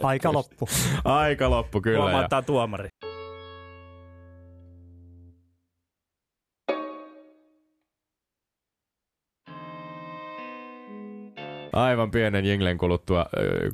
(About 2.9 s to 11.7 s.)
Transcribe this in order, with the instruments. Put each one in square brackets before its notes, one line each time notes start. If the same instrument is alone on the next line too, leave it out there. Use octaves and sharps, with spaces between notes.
[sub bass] F2 [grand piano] A4 [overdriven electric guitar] C#5
[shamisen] D#4 C#5
[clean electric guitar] E2 D3 [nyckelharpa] D#4 C5
[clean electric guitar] B3
[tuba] G#3
[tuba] D2 [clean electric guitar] A4 F5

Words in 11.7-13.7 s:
Aivan pienen jinglen kuluttua,